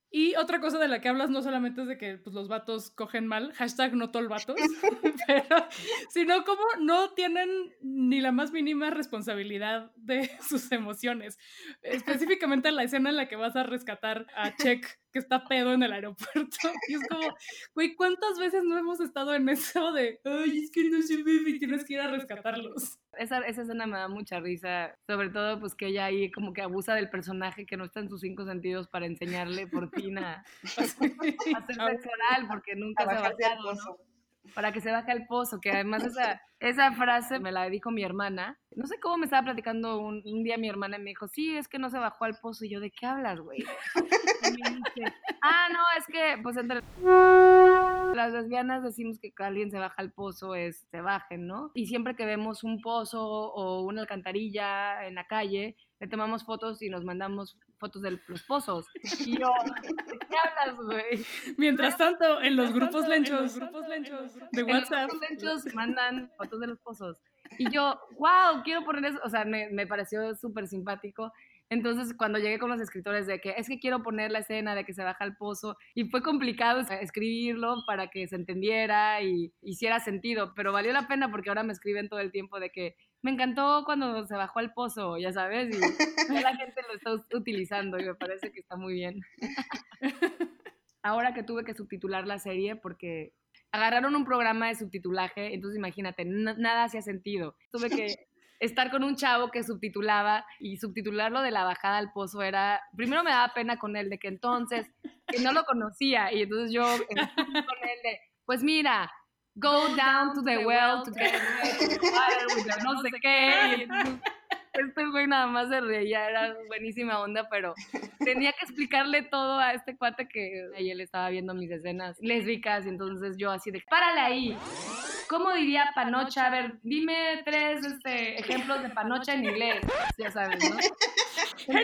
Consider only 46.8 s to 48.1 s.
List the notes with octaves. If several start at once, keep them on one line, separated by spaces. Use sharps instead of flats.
F#4